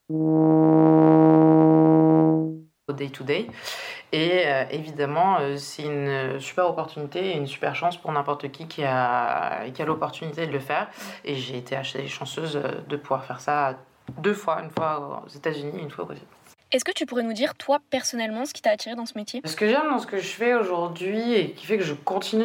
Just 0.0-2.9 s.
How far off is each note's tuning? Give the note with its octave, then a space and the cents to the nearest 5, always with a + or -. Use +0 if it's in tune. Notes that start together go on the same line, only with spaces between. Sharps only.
D#3 +35